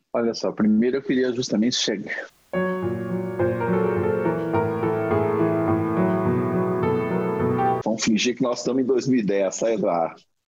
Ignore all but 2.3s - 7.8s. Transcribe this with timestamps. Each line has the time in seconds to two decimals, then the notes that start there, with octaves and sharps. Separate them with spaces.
2.53 F#3 C#5
2.82 A#2
3.10 F#3
3.39 A#2 C5
3.60 A#4
3.68 F#3
3.73 A4
3.82 G#4
3.96 A#2
4.03 A4
4.25 E3 A#4
4.53 A2 A#4
4.83 E3 A4
5.10 A2 G#4
5.39 E3
5.68 A2
5.97 F#3
6.25 B2
6.54 F#3
6.82 B2 A4
7.10 F#3 A#4
7.39 B2 A4
7.58 G4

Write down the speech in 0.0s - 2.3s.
Olha só, primeiro eu queria justamente chegar.